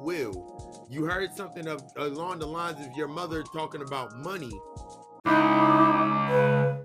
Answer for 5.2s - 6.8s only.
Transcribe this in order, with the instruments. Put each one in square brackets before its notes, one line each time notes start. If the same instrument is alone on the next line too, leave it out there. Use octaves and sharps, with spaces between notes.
[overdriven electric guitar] C#2 [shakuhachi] D#4 [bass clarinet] E4 [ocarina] D6
[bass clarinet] C#3 [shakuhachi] B4